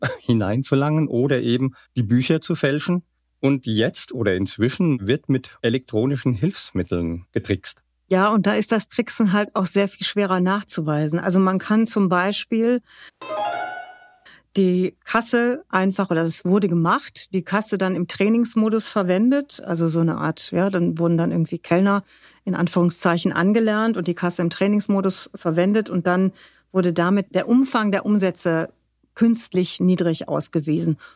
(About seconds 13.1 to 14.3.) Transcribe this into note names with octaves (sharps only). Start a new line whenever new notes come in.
C5
D#5
G#5
F5
F#5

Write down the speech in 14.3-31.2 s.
die Kasse einfach, oder das wurde gemacht, die Kasse dann im Trainingsmodus verwendet, also so eine Art, ja, dann wurden dann irgendwie Kellner in Anführungszeichen angelernt und die Kasse im Trainingsmodus verwendet und dann wurde damit der Umfang der Umsätze künstlich niedrig ausgewiesen.